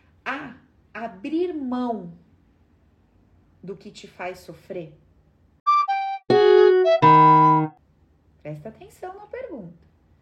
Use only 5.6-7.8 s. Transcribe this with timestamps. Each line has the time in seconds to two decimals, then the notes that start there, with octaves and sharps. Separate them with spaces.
5.67 D6
5.88 G5
6.30 F#4 G#4
6.85 E5
7.02 D#3 B5